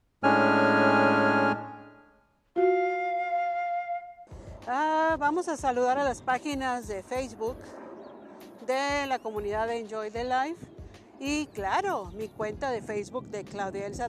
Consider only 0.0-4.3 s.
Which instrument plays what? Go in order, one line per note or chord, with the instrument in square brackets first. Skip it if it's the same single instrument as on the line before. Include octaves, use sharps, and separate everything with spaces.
[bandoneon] A2 G#3 C#4 D4 G#5 F6
[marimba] F4 F#4 [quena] F5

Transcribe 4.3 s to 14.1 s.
ah, vamos a saludar a las páginas de Facebook de la comunidad de Enjoy the Life y claro, mi cuenta de Facebook de Claudia Elsa